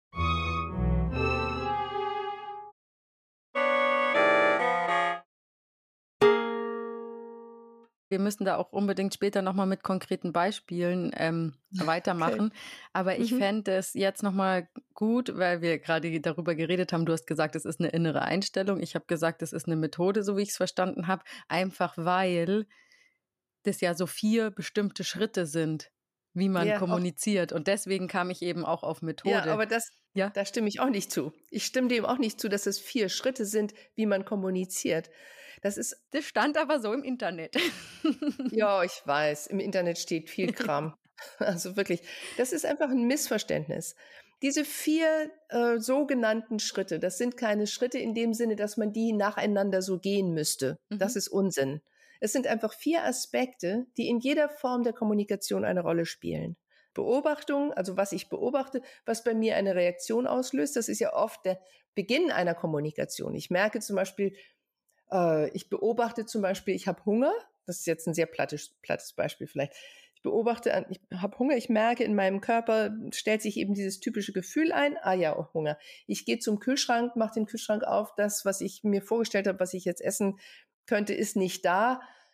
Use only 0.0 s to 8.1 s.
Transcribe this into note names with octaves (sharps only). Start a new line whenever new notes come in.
E2 F4 C#6 D#6
B1 E3 F#3
D#2 B2 C4 G4 A4 E6
G4 G#4
B3 D4 C#5
A2 C3 D#3 G#4 D5
F3 B3
F3 G#4 C#5
A#3 G#4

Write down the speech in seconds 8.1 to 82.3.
Wir müssen da auch unbedingt später nochmal mit konkreten Beispielen ähm, weitermachen. Okay. Aber ich mhm. fände es jetzt nochmal gut, weil wir gerade darüber geredet haben. Du hast gesagt, es ist eine innere Einstellung. Ich habe gesagt, es ist eine Methode, so wie ich es verstanden habe. Einfach weil das ja so vier bestimmte Schritte sind, wie man ja, kommuniziert. Und deswegen kam ich eben auch auf Methode. Ja, aber das, ja. da stimme ich auch nicht zu. Ich stimme dem auch nicht zu, dass es vier Schritte sind, wie man kommuniziert. Das ist. Das stand aber so im Internet. ja, ich weiß. Im Internet steht viel Kram. Also wirklich, das ist einfach ein Missverständnis. Diese vier äh, sogenannten Schritte, das sind keine Schritte in dem Sinne, dass man die nacheinander so gehen müsste. Mhm. Das ist Unsinn. Es sind einfach vier Aspekte, die in jeder Form der Kommunikation eine Rolle spielen. Beobachtung, also was ich beobachte, was bei mir eine Reaktion auslöst, das ist ja oft der Beginn einer Kommunikation. Ich merke zum Beispiel, äh, ich beobachte zum Beispiel, ich habe Hunger, das ist jetzt ein sehr plattes, plattes Beispiel vielleicht. Ich beobachte, ich habe Hunger, ich merke in meinem Körper, stellt sich eben dieses typische Gefühl ein, ah ja, oh, Hunger. Ich gehe zum Kühlschrank, mache den Kühlschrank auf, das, was ich mir vorgestellt habe, was ich jetzt essen könnte, ist nicht da,